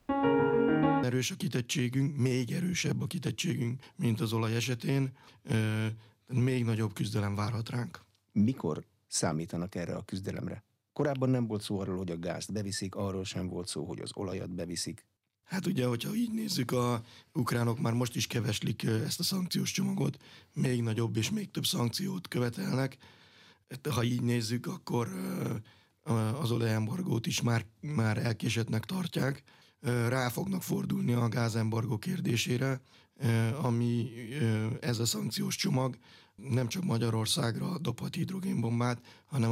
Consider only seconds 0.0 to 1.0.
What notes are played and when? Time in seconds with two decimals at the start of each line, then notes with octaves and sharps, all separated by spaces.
0.09 C#4
0.23 C#3 A#4
0.39 C#3
0.53 A#3
0.68 D#3
0.83 C#4